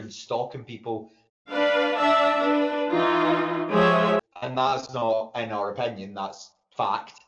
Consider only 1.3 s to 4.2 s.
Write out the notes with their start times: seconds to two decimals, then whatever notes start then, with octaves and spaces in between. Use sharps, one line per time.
1.49 D4 B4 D5 F5
1.96 D4 D5 E5 A5
2.44 D4 B4
2.91 E3 D#4 F4
3.71 F3 G#3 G4 G#4 C#5 E5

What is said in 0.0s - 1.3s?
and stalking people,